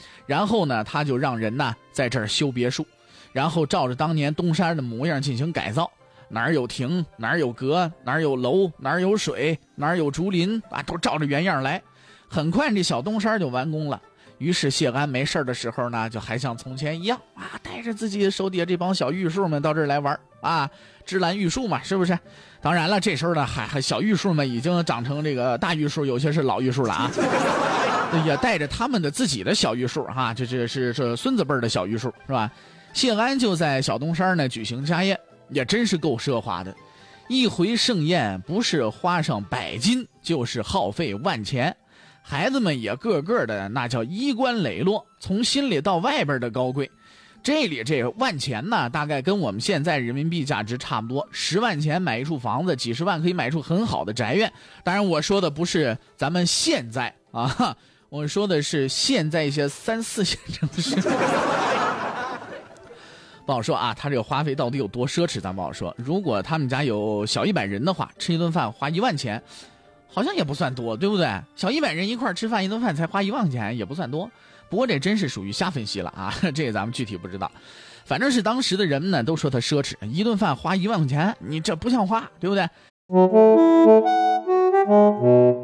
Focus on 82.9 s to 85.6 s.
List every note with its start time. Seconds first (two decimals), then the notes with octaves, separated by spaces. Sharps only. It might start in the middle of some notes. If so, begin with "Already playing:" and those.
83.12 F#3
83.32 A3
83.55 E4
83.85 A3
84.05 F#5
84.47 F#4
84.73 G4
84.87 G#3
85.19 B2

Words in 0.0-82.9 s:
然后呢，他就让人呢在这儿修别墅，然后照着当年东山的模样进行改造。哪儿有亭，哪儿有阁，哪儿有楼，哪儿有水，哪儿有竹林啊，都照着原样来。很快，这小东山就完工了。于是谢安没事的时候呢，就还像从前一样啊，带着自己手底下这帮小玉树们到这儿来玩啊，芝兰玉树嘛，是不是？当然了，这时候呢，还还小玉树们已经长成这个大玉树，有些是老玉树了啊，也带着他们的自己的小玉树哈，这这是是孙子辈的小玉树是吧？谢安就在小东山呢举行家宴，也真是够奢华的，一回盛宴不是花上百金，就是耗费万钱。孩子们也个个的那叫衣冠磊落，从心里到外边的高贵，这里这万钱呢，大概跟我们现在人民币价值差不多。十万钱买一处房子，几十万可以买一处很好的宅院。当然，我说的不是咱们现在啊，我说的是现在一些三四线城市。不好说啊，他这个花费到底有多奢侈，咱不好说。如果他们家有小一百人的话，吃一顿饭花一万钱，好像也不算多，对不对？小一百人一块吃饭，一顿饭才花一万块钱，也不算多。不过这真是属于瞎分析了啊， 这咱们具体不知道，反正是当时的人们呢都说他奢侈，一顿饭花一万块钱，你这不像话，对不对？